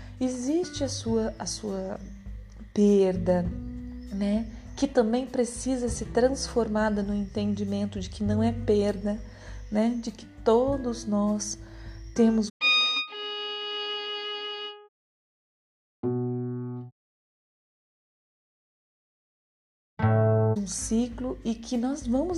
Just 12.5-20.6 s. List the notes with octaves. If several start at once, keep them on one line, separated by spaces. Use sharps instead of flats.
D#6
G#4
B2
A2 A3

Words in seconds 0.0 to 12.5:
existe a sua, a sua perda, né? Que também precisa ser transformada no entendimento de que não é perda, né? De que todos nós temos